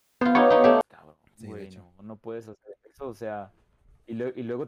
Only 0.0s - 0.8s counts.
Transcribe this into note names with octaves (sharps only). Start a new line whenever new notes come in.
B3 F4 C5
B3 D#4 G4 C#5
D#4 G4
A3 G4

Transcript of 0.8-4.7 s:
cabrón, güey, no, no puedes hacer eso, o sea, y, luego